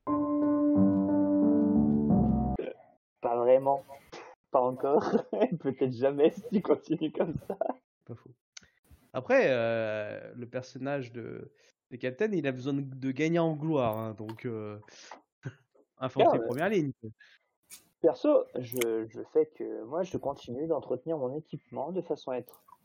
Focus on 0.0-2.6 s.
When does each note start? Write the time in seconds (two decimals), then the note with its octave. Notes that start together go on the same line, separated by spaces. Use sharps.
0.07 D4 C6
0.42 D4
0.75 G2
1.08 D4
1.42 A3
1.76 D2
2.10 C2